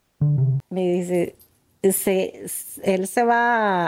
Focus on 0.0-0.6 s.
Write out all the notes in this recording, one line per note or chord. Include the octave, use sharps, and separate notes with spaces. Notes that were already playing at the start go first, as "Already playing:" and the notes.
D3
C3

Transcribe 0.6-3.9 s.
me dice, él se va